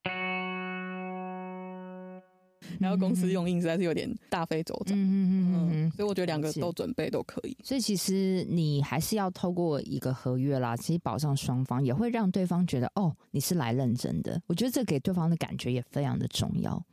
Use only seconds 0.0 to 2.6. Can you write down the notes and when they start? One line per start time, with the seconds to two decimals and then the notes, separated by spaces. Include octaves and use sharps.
0.06 F#3 F#4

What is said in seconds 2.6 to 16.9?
然后公司用印实在是有点大费周章。嗯嗯嗯嗯，所以我觉得两个都准备都可以。所以其实你还是要透过一个合约啦，其实保障双方也会让对方觉得哦，你是来认真的。我觉得这给对方的感觉也非常的重要。